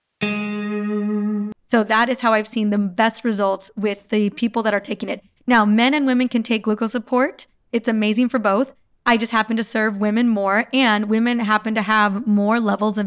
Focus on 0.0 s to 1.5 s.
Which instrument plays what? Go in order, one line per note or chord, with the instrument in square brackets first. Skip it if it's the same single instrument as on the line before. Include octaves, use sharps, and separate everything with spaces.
[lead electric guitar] G#3